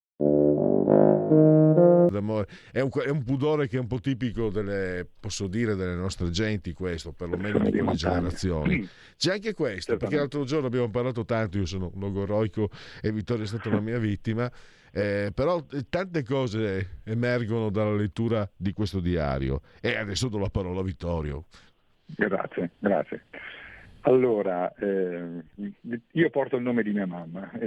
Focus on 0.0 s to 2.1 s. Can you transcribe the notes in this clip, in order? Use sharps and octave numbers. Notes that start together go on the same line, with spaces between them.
D2
G1
G#1
D#3
F3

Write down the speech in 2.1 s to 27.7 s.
d'amore. È un, è un pudore che è un po' tipico delle, posso dire, delle nostre genti, questo, perlomeno di quelle generazioni. C'è anche questo, perché l'altro giorno abbiamo parlato tanto, io sono un logoroico e Vittorio è stata la mia vittima, eh, però eh, tante cose emergono dalla lettura di questo diario. E adesso do la parola a Vittorio. Grazie, grazie. Allora, eh, io porto il nome di mia mamma,